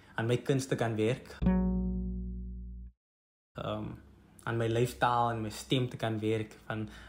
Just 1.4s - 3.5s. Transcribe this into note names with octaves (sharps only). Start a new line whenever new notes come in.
A#1 F#3